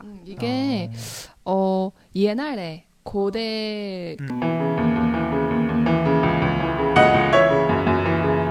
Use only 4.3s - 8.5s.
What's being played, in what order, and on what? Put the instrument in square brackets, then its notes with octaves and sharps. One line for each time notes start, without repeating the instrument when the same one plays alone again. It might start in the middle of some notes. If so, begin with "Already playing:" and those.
Already playing: [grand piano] B2
E3
C#3
D#2
D#2
E3
C#3
D#2
D#2
E3
C#3
C#2
C#2
E3
C#3
C#2 D#5 F#5
C#2
E3 C#5 E5
C#3
F#2
F#2
E3
C#3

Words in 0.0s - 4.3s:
음, 이게 어 옛날에 고대 음.